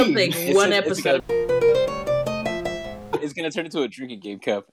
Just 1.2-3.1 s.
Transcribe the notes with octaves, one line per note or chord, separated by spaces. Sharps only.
F3 A#4
C3 B4
A#4
G3
C5
D2 C#5
C3 D5
A3 D#5
F3 E5
G#2 E5
G#2